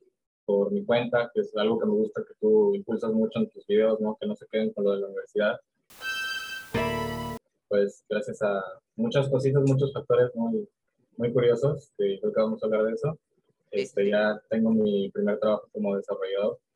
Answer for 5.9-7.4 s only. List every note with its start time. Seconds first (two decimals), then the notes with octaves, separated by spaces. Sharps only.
6.02 E6 G6
6.74 D1 A2 A#3 A4 D5 E5 B5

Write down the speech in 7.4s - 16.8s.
Pues gracias a muchas cositas, muchos factores muy, muy curiosos, que creo que vamos a hablar de eso. Este, ya tengo mi primer trabajo como desarrollador